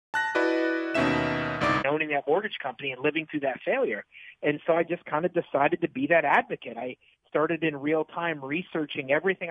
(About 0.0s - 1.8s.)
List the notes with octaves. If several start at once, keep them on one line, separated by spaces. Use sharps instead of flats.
A5 F#6 A#6
E4 F#4 B4 D5 D#5
D#2 B2 C#4 D#4 E5 E7
G1 C2 D#4 D5 D6